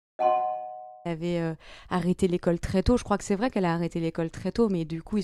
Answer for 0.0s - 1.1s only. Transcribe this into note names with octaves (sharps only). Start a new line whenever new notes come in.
D#5 F#5 A5 C6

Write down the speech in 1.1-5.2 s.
avait arrêté l'école très tôt. Je crois que c'est vrai qu'elle a arrêté l'école très tôt, mais du coup, ils